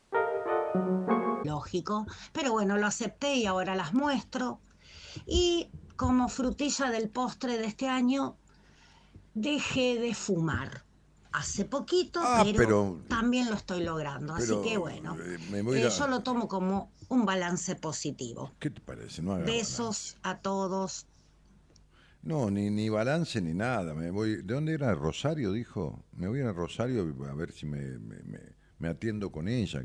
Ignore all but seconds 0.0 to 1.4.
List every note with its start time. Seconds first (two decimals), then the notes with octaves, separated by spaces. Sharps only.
0.12 G4 A4 A#4 D#5 F5
0.46 F4 A4 D5 D#5 F#5
0.75 F#3
1.07 A3 A#3 F#4 G#4 C5 C#6